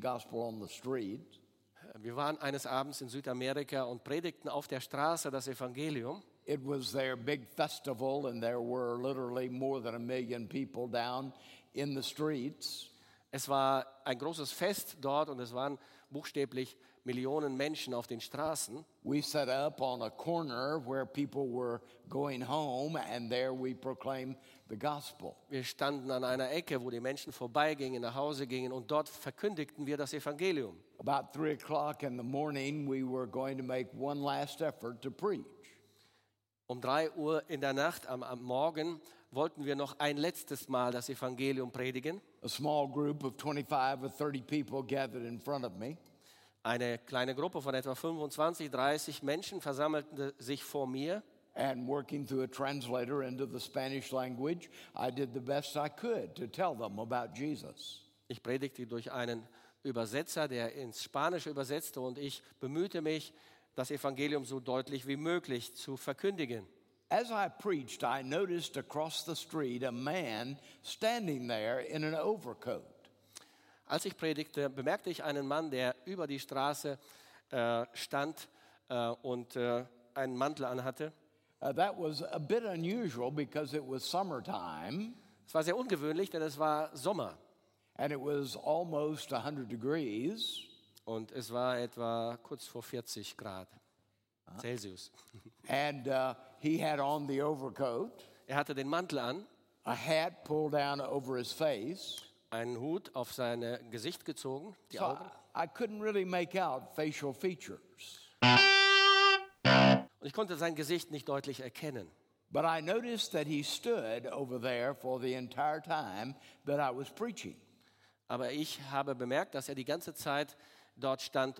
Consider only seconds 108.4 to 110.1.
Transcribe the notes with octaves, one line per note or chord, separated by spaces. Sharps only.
B2
G4
C2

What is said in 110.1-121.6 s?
Und ich konnte sein Gesicht nicht deutlich erkennen. But I noticed that he stood over there for the entire time that I was preaching. Aber ich habe bemerkt, dass er die ganze Zeit dort stand